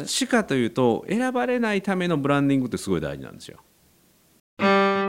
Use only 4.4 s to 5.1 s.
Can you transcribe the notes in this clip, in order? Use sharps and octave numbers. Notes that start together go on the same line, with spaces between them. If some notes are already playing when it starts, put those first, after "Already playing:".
G3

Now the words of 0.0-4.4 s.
どっちかというと選ばれないためのブランディングってすごい大事なんですよ。